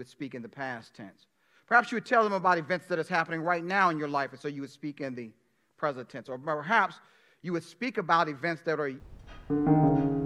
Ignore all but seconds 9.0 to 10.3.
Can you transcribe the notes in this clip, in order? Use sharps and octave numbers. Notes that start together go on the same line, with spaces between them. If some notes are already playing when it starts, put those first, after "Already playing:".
D3
D#3
C#3